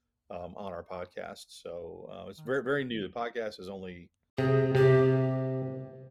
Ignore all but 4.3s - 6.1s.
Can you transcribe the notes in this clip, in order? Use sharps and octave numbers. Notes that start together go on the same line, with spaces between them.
C3 G#4
C3 G4